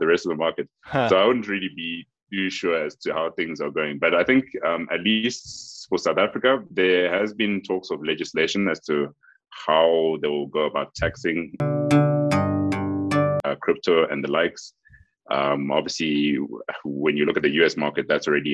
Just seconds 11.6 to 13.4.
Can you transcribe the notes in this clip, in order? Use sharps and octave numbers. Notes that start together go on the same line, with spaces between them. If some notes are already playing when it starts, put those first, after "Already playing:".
Already playing: B2 D3 D5
D3
G2 D#5
G2
D3 D5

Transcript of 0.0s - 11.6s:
the rest of the market. Huh. So I wouldn't really be too sure as to how things are going. But I think um, at least for South Africa, there has been talks of legislation as to how they will go about taxing